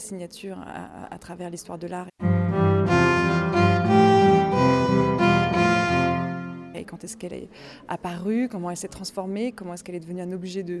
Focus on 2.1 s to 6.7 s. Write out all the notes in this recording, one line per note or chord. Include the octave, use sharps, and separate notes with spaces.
G2 F3
G2 E3 G3
E2 C3 F3 F4
F2 E3 G3
G2 F3 F4
A2 F3 G4
F2 E3 G3
F2 C3 F3 B4
E2 C3 G3
E2 B2 G3 F4
A2 F3 F4
F2 C3 F3